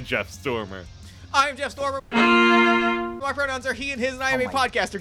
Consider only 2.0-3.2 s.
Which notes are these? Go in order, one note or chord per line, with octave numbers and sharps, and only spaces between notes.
A#3 F4